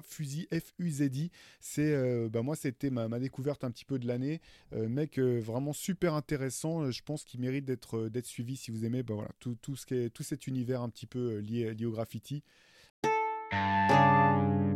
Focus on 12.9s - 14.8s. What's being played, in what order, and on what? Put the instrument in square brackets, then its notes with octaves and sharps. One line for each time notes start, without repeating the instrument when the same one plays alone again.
[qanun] A4
[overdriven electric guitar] G2 [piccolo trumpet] A5
[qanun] C#3 D4 G#4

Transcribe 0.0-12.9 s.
Fusil, F-U-Z-I. C'est, euh, bah, moi, c'était ma, découverte un petit peu de l'année. Euh, mec, vraiment super intéressant. Je pense qu'il mérite d'être, suivi si vous aimez bah, voilà, tout, tout, ce qui est, tout cet univers un petit peu lié, lié au graffiti.